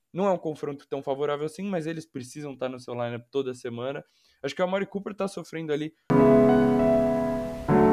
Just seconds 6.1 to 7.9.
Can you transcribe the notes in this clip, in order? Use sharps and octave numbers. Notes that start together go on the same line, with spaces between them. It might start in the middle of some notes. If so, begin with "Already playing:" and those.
Already playing: C#3 E3 G#3 B3
E5
F#5
E5
D3 F#3 A3